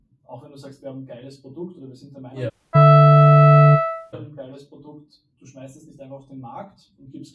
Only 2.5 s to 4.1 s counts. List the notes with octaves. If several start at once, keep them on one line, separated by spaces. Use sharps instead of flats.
D3 E5